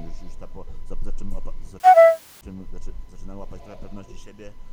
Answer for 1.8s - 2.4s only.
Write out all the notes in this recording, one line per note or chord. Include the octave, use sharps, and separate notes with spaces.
F#5
E5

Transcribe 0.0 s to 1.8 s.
Już, już ta po, zaczynamy, łapa,